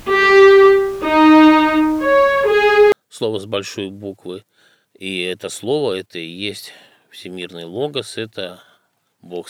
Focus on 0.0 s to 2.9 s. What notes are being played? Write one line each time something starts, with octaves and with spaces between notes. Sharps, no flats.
G4
D#4
C#5
G#4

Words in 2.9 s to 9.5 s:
Слово с большой буквы, и это Слово, это и есть Всемирный Логос, это Бог